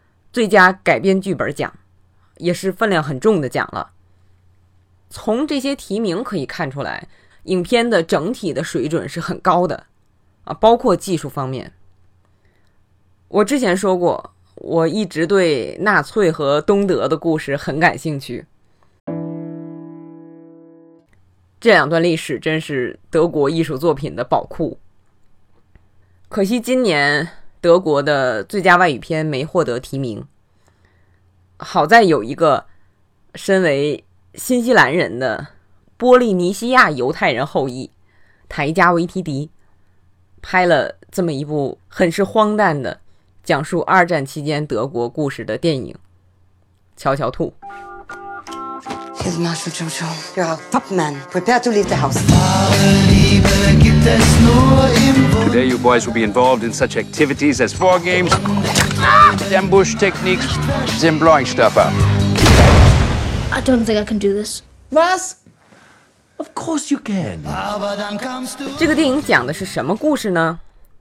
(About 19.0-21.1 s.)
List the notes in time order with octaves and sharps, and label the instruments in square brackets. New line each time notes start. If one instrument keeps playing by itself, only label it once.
[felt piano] E3 D4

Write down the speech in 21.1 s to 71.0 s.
这两段历史真是德国艺术作品的宝库。可惜今年德国的最佳外语片没获得提名，好在有一个身为。新西兰人的波利尼西亚犹太人后裔台加维提迪拍了这么一部很是荒诞的讲述二战期间德国故事的电影《乔乔兔》。Here's Marshal Jojo. You're our top man. Prepare to leave the house. Today, you boys will be involved in such activities as war games, ambush techniques, and blowing stuff up. I don't think I can do this. Was? Of course you can. 这个电影讲的是什么故事呢？